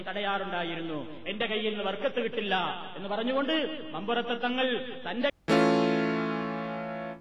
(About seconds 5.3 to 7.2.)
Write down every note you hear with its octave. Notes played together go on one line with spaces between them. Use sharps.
E3 A3 C#4 F4